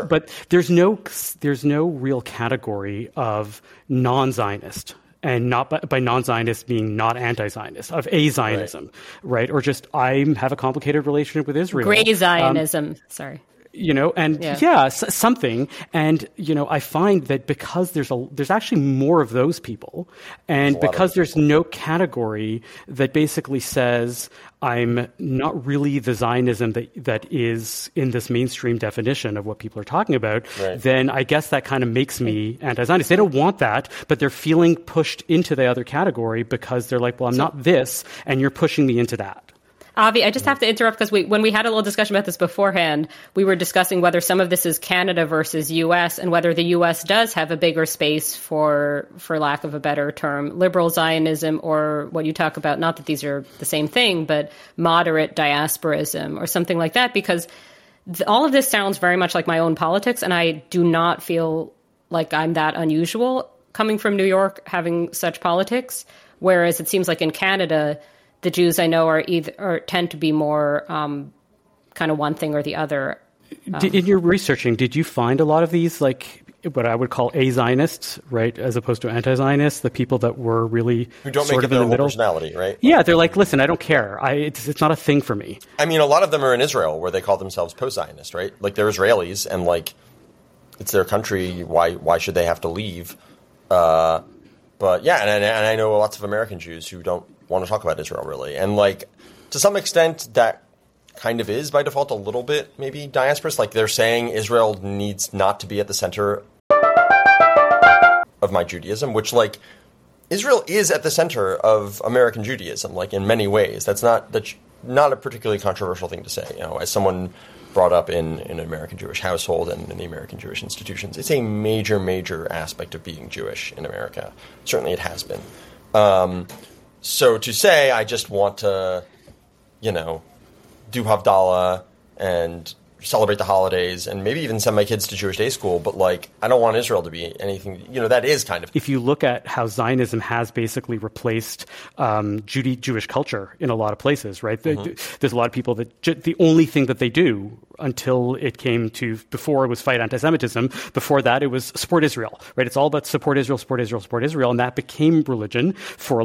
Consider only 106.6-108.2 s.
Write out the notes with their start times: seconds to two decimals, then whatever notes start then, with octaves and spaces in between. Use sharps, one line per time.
106.71 D5
106.83 E5
106.97 F5
107.10 G5
107.26 G5
107.40 E5
107.56 D5
107.71 F5
107.82 F5
107.86 G5
108.02 F5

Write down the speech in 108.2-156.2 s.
of my Judaism, which like Israel is at the center of American Judaism, like in many ways. That's not that's not a particularly controversial thing to say. You know, as someone brought up in, in an American Jewish household and in the American Jewish institutions, it's a major, major aspect of being Jewish in America. Certainly, it has been. Um, so to say, I just want to, you know, do Havdalah and celebrate the holidays and maybe even send my kids to Jewish day school, but like I don't want Israel to be anything. You know, that is kind of. If you look at how Zionism has basically replaced um, Judy, Jewish culture in a lot of places, right? Mm-hmm. There's a lot of people that the only thing that they do until it came to before it was fight anti-Semitism. Before that, it was support Israel, right? It's all about support Israel, support Israel, support Israel, and that became religion for a